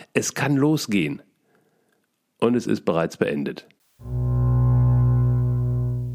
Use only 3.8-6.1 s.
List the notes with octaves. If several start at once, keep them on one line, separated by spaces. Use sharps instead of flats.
B1 B2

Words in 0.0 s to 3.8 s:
Es kann losgehen. Und es ist bereits beendet.